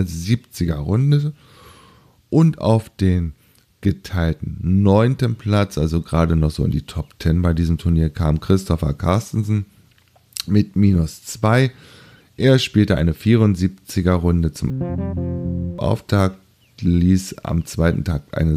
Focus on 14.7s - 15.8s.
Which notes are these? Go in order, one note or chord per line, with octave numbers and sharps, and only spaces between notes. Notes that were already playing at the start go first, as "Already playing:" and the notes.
Already playing: C3
F3
F2
G3
C3 F3
F2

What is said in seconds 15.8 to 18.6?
Auftakt, ließ am zweiten Tag eine